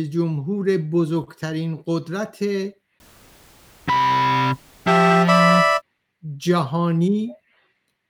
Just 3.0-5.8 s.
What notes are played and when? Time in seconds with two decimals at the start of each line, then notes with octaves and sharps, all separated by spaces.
3.88 C3 B5
4.87 F3 G4 E5
5.28 D5 E5 B5